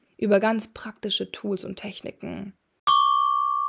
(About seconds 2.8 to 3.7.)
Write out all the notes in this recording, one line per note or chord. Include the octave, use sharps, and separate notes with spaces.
C#6 D6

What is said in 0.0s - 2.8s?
über ganz praktische Tools und Techniken,